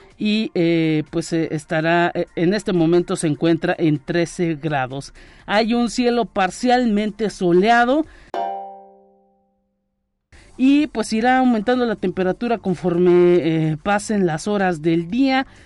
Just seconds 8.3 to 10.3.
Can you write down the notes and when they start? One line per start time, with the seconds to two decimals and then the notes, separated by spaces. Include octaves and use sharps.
8.34 G3 C5 F5 G5 A#5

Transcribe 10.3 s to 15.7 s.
y pues irá aumentando la temperatura conforme pasen las horas del día